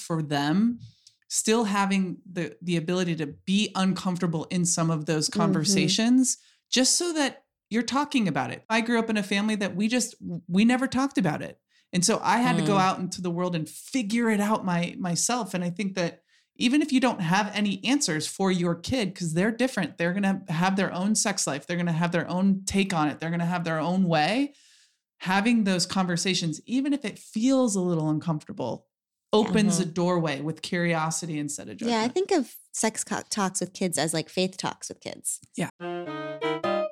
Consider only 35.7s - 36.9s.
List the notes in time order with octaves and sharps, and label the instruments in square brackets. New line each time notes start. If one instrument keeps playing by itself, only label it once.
[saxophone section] F3
D3 D#4
D#3 E4 A#4
[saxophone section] G3 D#4 F4 [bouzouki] D#5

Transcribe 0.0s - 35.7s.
for them, still having the the ability to be uncomfortable in some of those Mhm. conversations, just so that you're talking about it. I grew up in a family that we just we never talked about it. And so I had to go Mm. out into the world and figure it out my myself. And I think that even if you don't have any answers for your kid because they're different they're going to have their own sex life they're going to have their own take on it they're going to have their own way having those conversations, even if it feels a little uncomfortable, opens Mm-hmm. a doorway with curiosity instead of judgment. Yeah, I think of sex co- talks with kids as like faith talks with kids. Yeah.